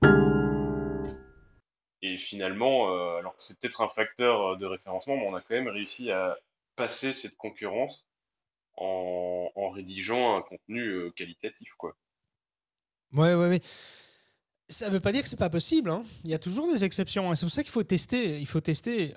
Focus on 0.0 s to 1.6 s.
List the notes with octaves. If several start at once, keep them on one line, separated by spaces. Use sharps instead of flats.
C2 D3 G#3 G4 F6 G#6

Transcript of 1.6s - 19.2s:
Et finalement, alors que c'est peut-être un facteur de référencement, mais on a quand même réussi à passer cette concurrence en, rédigeant un contenu qualitatif, quoi. Ouais, ouais, ouais. Ça ne veut pas dire que c'est pas possible. Hein. Il y a toujours des exceptions. Hein. C'est pour ça qu'il faut tester. Il faut tester.